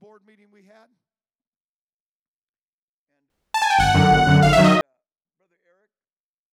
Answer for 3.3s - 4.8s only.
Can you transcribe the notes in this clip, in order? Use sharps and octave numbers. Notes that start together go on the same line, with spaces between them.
A5
G#5
G5
G1 F#5
F#2 D3
G1
F#2 D3
G#1 F5
E5
D#3 F#3
D#5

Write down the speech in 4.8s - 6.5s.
uh, Brother Eric,